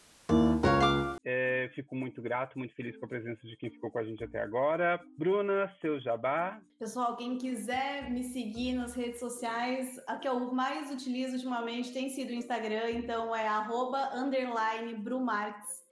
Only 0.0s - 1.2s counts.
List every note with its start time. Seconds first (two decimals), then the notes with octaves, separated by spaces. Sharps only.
0.29 D#2 A#3 E4 D5
0.63 C#2 A#4 C#5 F5 F#6
0.80 F5 D6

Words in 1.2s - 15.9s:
É, fico muito grato, muito feliz com a presença de quem ficou com a gente até agora. Bruna, seu jabá. Pessoal, quem quiser me seguir nas redes sociais, a que eu mais utilizo ultimamente tem sido o Instagram, então é arroba underline Brumarques.